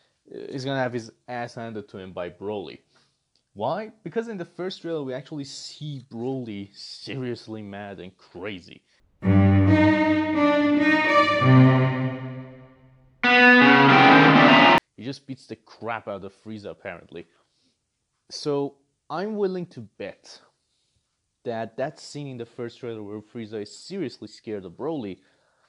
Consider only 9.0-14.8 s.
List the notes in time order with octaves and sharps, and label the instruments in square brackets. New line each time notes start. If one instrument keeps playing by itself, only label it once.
[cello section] G2
D#4
D4
D#4
D5
C3
[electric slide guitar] B3
C#3
C3 E3 G#3 B3 E4 G5
D3 D#3 C#4 C5
B3 C4 D4 D#4 D5 E5
C#3 F3 G#4 E5 G#5 A#5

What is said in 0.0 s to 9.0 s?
uh, he's gonna have his ass handed to him by Broly. Why? Because in the first trailer we actually see Broly seriously mad and crazy.